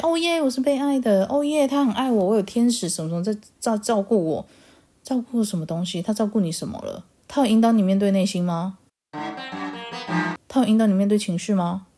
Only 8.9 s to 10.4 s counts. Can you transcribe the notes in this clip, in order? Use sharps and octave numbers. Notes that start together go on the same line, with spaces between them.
G#2 D3
C4
F#2
A#3
A#3 B3
G2 E3 F3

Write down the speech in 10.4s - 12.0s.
他有引导你面对情绪吗？